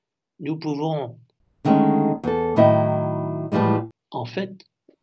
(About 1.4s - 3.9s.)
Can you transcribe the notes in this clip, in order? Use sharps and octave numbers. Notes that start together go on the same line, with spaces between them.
D3 D#3 G#3 A3 C#4
E2 A4
A2 D#3 F#3 E4 D#5 E5
A2 E3 F3 G3 G#3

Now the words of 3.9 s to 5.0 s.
en fait